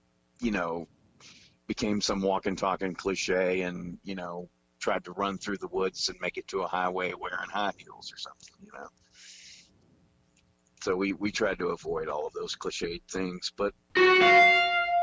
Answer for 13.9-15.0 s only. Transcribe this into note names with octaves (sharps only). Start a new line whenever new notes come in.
F#4
F5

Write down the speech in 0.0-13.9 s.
you know, became some walking, talking cliche and, you know, tried to run through the woods and make it to a highway wearing high heels or something, you know. So we, we tried to avoid all of those cliched things, but